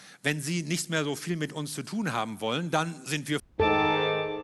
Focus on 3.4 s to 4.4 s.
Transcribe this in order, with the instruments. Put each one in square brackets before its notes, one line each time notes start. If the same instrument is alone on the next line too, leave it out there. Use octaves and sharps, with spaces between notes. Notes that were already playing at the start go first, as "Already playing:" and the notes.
[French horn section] G#2 D#3 [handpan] A4 [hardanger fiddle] A5 D6